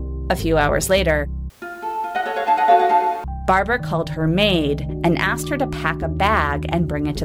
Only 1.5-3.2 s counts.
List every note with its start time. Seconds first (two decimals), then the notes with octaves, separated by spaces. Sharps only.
1.62 F4
1.82 A4
2.04 F4
2.15 D#5 F#5
2.26 A4 C#5
2.36 C#5 F5
2.47 D#4 F5 A5
2.57 D#5 F#5
2.68 F#4 A4 C#5 F5
2.79 D#5 F#5
2.89 D#4 F5 A5